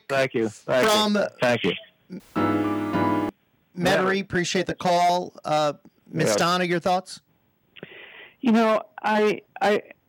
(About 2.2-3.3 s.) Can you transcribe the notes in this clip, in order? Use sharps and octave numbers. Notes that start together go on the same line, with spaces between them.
G#2 E3 B3 D4 F4 E6
D6
G#2 E3 B3 D4 F4 B5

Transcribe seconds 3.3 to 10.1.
Metairie, appreciate the call. Uh, Miss Yeah. Donna, your thoughts? You know, I, I,